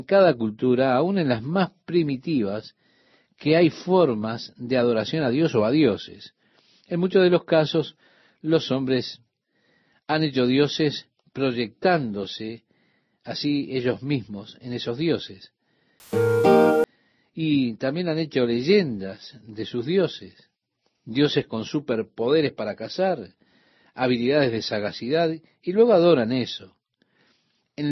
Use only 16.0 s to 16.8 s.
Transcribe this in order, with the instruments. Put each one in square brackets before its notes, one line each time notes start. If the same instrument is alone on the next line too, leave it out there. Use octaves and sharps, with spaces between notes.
[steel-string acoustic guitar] A2 [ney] A#4
[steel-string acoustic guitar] F3 A#3 D#4 G4